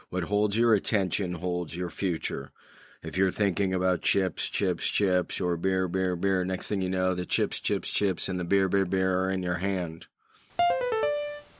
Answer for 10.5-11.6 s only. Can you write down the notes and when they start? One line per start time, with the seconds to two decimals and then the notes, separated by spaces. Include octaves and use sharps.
10.59 F5
10.70 C5
10.81 B4
10.92 A4
11.03 D5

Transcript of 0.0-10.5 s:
what holds your attention holds your future. If you're thinking about chips, chips, chips, or beer, beer, beer, next thing you know, the chips, chips, chips, and the beer, beer, beer are in your hand.